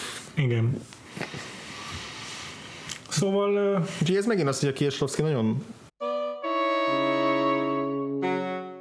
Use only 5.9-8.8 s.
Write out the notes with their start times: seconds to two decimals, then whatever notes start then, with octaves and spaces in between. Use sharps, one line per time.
6.00 B3 D5
6.44 D#4 E4 C#5
6.89 C#3
8.22 F#3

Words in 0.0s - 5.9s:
Igen. Szóval... Uh, ez megint az, hogy a Kieslowski nagyon